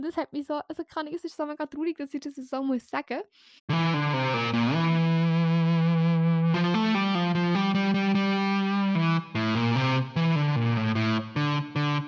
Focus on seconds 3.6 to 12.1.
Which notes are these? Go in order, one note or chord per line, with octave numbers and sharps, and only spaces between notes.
D3
E3
D3
C3
A#2
A#2
E3
F3
A3
G3
F3
F3
G3
G3
G3
G3
E3
A2
A#2
C3
E3
D3
A#2
A2
A2
D3
D3